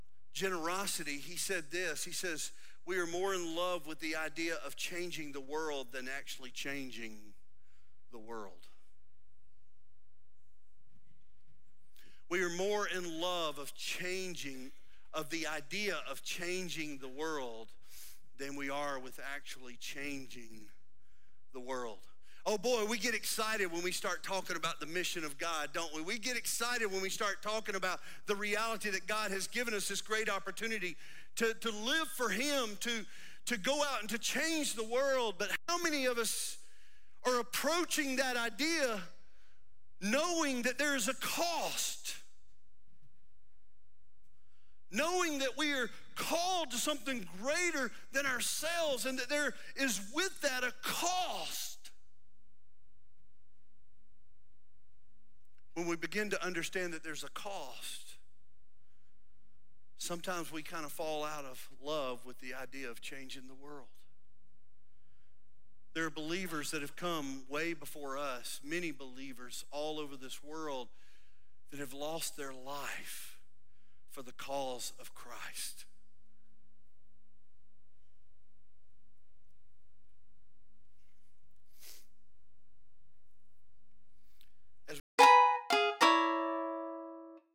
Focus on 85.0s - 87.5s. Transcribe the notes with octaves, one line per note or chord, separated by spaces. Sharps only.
B4 G#5 A#5 B5
G#4 F5
E4 C#5 D5 A#5